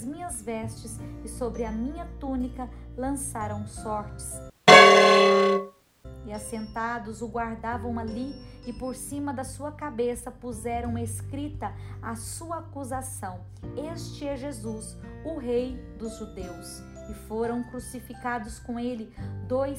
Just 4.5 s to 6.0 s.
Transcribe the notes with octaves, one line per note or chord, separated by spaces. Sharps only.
G3 C#5